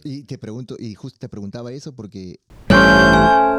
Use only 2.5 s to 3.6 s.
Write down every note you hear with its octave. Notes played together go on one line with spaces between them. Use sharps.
A1 G2 G3 A3 C#4 C5 C#5 G6
G#5